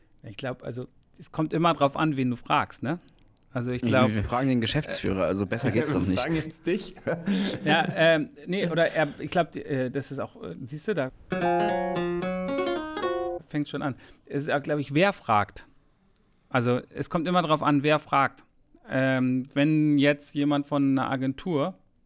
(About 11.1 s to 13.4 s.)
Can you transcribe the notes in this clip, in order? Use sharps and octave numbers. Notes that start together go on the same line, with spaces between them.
F#3
F3 F4 C5 F5 G#5
G#3
F#3
F3
F#3
C#4
F#4
F4
D#4
G#4
F4 F#4 C5 F#5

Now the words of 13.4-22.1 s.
fängt schon an. Es ist, glaube ich, wer fragt. Also es kommt immer drauf an, wer fragt. Ähm, wenn jetzt jemand von einer Agentur